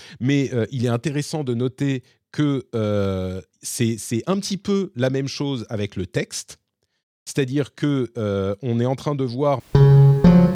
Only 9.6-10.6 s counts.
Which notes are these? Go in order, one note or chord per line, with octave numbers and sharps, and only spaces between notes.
C#3
F3 F#3